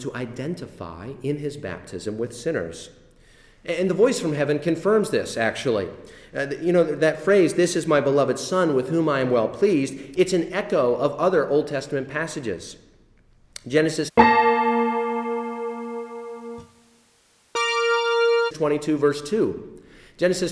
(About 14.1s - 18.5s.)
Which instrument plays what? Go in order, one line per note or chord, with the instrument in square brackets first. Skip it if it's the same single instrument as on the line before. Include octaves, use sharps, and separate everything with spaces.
[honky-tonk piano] A#3 A5 A#6
[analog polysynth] A#4 D6 F6